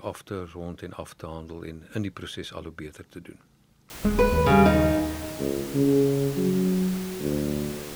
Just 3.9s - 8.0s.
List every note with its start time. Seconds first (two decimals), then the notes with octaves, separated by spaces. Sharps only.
4.04 D#1 G#3
4.19 B4
4.32 D#2
4.46 C#3 G3
4.66 D#4
5.38 C#2
5.74 C#3
6.37 F#3
7.20 D2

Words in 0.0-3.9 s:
af te rond en af te handel en in die proses al hoe beter te doen.